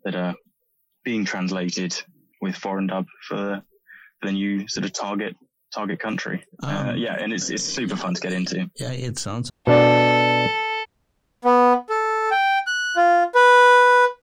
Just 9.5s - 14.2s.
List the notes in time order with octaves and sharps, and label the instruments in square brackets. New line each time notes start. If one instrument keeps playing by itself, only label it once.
[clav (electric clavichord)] B2 D4 D5 [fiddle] A4
[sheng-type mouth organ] B3
A4
G5
F#6
F4
B4